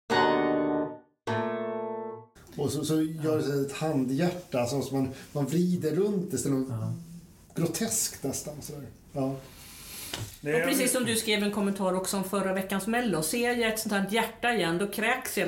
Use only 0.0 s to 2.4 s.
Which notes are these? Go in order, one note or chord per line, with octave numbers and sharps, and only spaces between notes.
D#2 B2 D3 D#5 F#5 A#5
A#2 A3